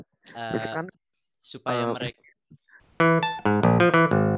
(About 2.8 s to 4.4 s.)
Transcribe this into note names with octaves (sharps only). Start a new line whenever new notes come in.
E3
A5
G#2
A#1
F3
E3
G#1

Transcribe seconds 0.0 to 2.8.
uh, supaya uh, mereka